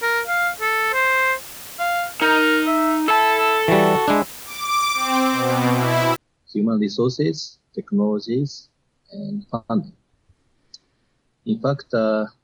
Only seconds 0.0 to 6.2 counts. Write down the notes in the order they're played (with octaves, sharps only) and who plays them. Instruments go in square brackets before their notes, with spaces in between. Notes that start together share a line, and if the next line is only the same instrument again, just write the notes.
[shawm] A#4
F5
A4
C5
[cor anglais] F5
[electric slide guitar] D#4 [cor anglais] A#4
[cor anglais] E5
[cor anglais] E4 [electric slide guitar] A4 A5
[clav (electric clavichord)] E3 G3 [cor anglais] F#4
[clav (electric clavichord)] G#3 D4 [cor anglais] E4
[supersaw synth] D6
C4
B2
E4